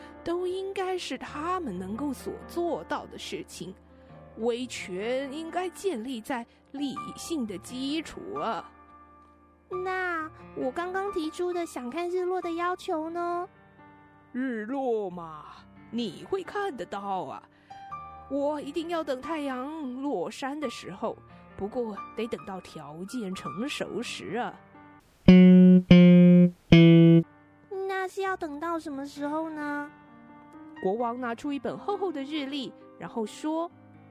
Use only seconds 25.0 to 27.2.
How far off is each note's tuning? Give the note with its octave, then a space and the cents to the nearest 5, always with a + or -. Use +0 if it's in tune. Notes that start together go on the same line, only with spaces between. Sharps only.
F#3 -20
F3 +25
E3 +15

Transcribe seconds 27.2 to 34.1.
那是要等到什么时候呢？国王拿出一本厚厚的日历，然后说。